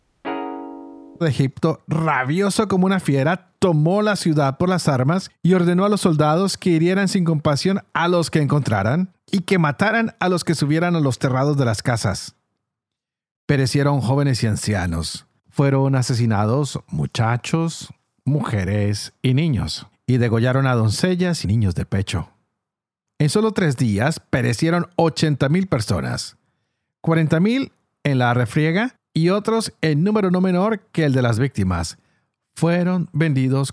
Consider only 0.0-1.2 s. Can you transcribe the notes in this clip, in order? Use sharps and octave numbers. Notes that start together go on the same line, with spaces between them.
C#4 E4 G#4 A#4 F#5 A#5